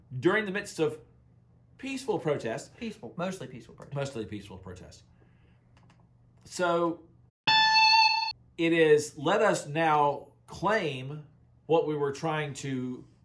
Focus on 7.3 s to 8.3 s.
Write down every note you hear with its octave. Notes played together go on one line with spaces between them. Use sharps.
A5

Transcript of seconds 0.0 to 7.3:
during the midst of peaceful protests. Peaceful, mostly peaceful protests. mostly peaceful protests. So